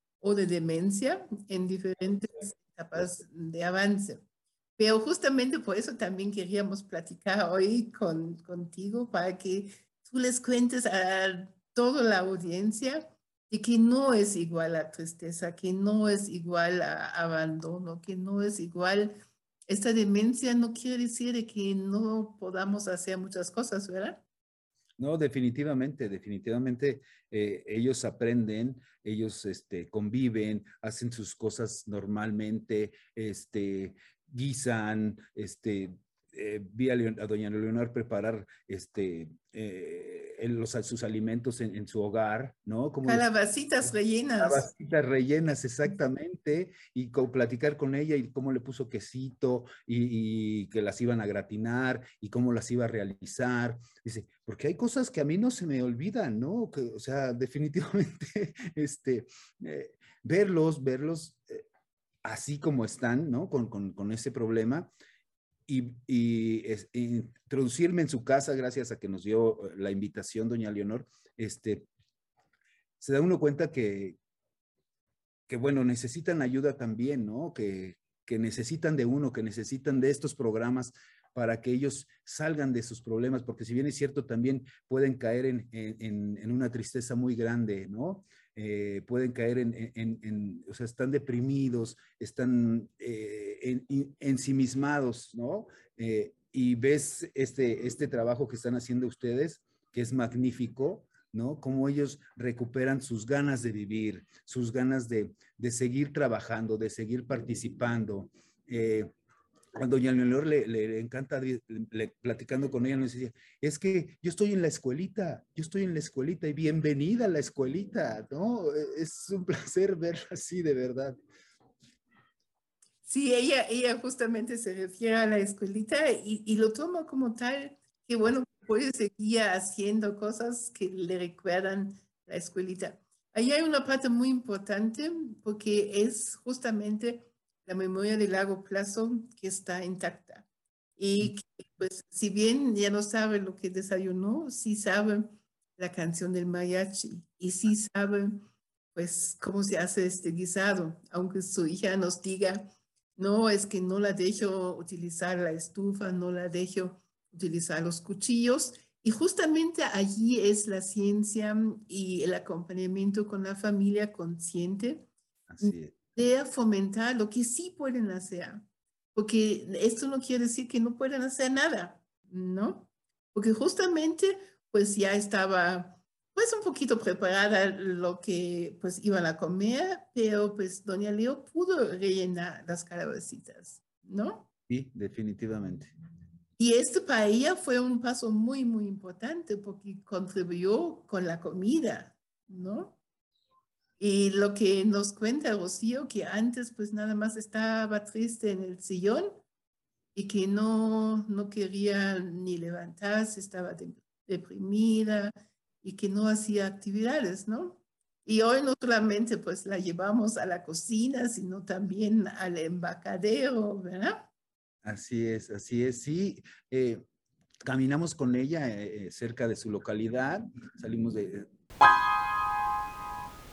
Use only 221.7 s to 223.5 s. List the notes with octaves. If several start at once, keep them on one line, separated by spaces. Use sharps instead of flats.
G#5 B5 C6 D#6 G6 G#6